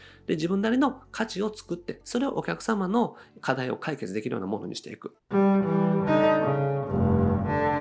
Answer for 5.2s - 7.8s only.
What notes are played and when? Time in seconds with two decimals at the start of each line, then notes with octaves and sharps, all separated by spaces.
5.31 G3
5.64 E3 G3
6.03 D3 D#4
6.41 C#3
6.87 F1 G2
7.47 D3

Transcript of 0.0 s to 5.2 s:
で、自分なりの価値を作って、それをお客様の課題を解決できるようなものにしていく。